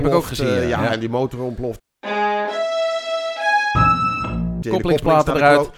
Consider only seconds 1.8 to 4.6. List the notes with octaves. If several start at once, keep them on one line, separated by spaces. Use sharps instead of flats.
G#3
E5
G#5
E6
A#1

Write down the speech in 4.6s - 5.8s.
Die hele Koppelingsplaten de eruit.